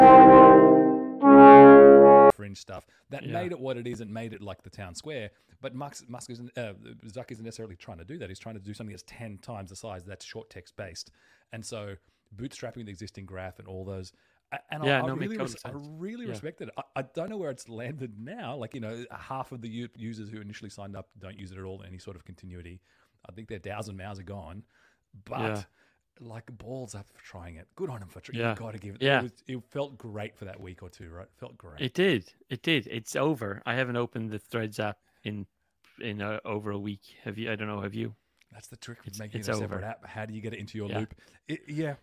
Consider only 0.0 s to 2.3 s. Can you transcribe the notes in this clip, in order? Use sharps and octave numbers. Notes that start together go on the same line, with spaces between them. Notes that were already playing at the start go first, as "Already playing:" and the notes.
Already playing: C2 C3 D#3 C4
C#2 C#3 G#3 C#4
C#4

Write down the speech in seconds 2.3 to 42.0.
fringe stuff that yeah. made it what it is and made it like the town square. But Musk, Musk isn't, uh, Zuck isn't necessarily trying to do that. He's trying to do something that's 10 times the size that's short text based. And so bootstrapping the existing graph and all those. And yeah, I, I, really res- I really respect it. I, I, don't know where it's landed now. Like, you know, half of the u- users who initially signed up don't use it at all, any sort of continuity. I think their DAUs and MAUs are gone. But yeah. like balls up for trying it. Good on him for trying. Yeah. You got to give it. Yeah. It, was, it felt great for that week or two, right? It felt great. It did. It did. It's over. I haven't opened the Threads app in in uh, over a week. Have you? I don't know. Have you? That's the trick with It's- making it's it a separate over. app. How do you get it into your Yeah. loop? It, yeah, yeah,